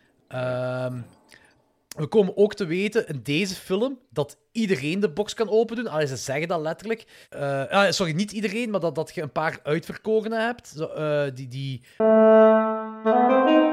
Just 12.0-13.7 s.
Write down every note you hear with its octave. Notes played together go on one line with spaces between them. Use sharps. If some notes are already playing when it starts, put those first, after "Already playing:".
Already playing: A3
A3
B3
C4
D#4